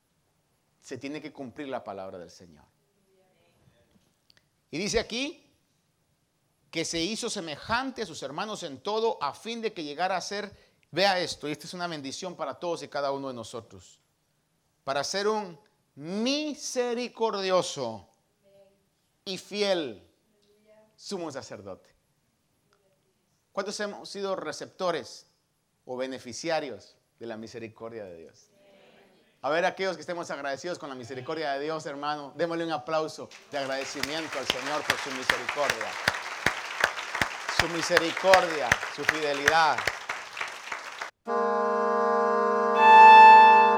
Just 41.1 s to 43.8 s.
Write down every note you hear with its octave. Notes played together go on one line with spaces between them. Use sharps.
G#3 A#3
A5